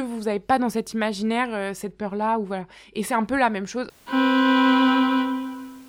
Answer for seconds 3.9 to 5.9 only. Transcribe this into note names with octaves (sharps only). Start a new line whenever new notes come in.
C4 B4